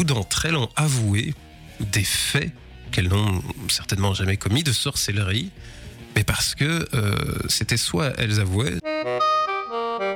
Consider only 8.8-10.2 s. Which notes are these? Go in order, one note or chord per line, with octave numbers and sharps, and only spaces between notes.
D#4
B2
D#5
G4
A#3
G3